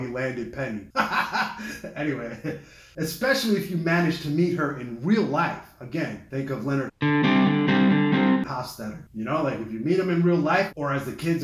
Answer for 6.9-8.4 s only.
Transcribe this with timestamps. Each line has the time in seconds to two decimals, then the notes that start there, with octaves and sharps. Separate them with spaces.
7.02 D3
7.24 G3 C4 G4
7.46 D3
7.68 G3 C4 G4
7.90 D3
8.12 G3 C4 G4